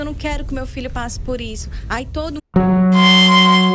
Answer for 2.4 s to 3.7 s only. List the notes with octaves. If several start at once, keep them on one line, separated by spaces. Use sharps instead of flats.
F#3
C6